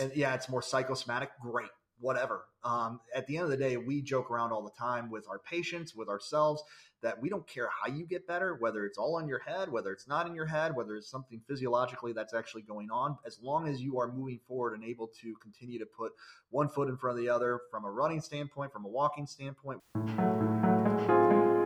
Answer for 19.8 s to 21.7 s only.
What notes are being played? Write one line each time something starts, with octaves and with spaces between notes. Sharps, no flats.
A2
F#3 A3
A2
F#3 A3
G#3
C4 F4 G#4
G#3